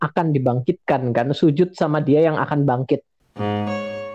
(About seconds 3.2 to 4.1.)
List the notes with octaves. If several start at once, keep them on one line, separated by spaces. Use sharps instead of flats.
G#2
C#5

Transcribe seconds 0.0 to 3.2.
akan dibangkitkan kan, sujud sama dia yang akan bangkit.